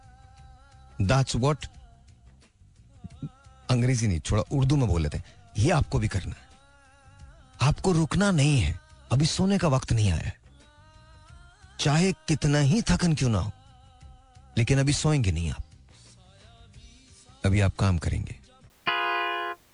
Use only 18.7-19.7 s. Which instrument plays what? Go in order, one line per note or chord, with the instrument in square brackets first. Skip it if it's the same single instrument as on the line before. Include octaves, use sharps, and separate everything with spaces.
[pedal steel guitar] F4 G#4 B4